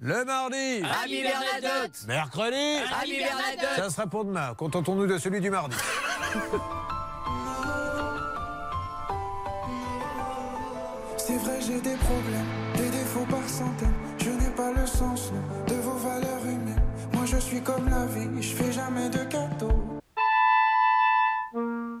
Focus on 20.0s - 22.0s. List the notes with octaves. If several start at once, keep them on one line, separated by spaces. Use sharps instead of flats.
A5 B5
A#3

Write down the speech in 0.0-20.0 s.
Le mardi. Happy Bernadotte. Mercredi. Happy Bernadotte. Ça sera pour demain. Contentons-nous de celui du mardi. C'est vrai, j'ai des problèmes, des défauts par centaines. Je n'ai pas le sens de vos valeurs humaines. Moi, je suis comme la vie, je fais jamais de cadeaux.